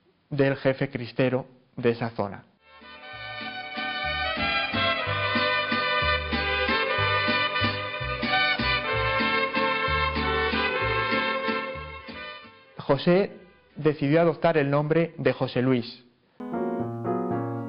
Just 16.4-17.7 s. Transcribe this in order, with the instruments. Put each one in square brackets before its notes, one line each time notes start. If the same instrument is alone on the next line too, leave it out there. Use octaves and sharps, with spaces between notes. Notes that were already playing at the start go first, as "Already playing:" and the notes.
Already playing: [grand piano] G#3 B3
[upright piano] F3 A#3 C#4 F#4
A#2
F#3 B3 F4 G#4
[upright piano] A#2 [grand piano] A#3 C#4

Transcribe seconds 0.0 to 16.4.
del jefe cristero de esa zona. José decidió adoptar el nombre de José Luis.